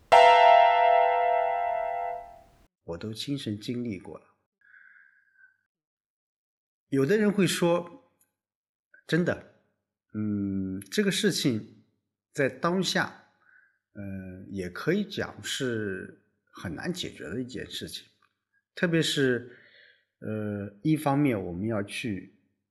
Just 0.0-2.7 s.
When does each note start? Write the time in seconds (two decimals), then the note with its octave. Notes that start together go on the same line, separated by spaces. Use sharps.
0.12 B4 E5 F5 G5 A5 A#5